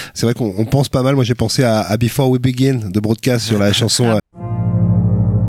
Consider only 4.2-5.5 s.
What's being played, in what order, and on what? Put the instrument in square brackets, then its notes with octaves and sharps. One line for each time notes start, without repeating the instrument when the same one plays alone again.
[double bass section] A#1 G#2 F3